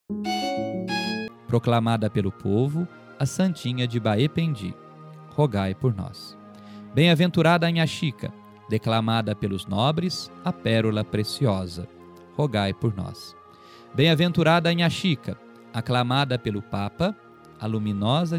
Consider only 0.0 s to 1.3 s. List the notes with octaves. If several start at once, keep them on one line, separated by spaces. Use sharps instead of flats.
G#3
E4 F#5
C#4
A2
F#3
A2 G#5
A3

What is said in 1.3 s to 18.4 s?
proclamada pelo povo, a Santinha de Baependi, rogai por nós. Bem-aventurada Nha Chica, declamada pelos nobres, a pérola preciosa, rogai por nós. Bem-aventurada a Chica, aclamada pelo Papa, a luminosa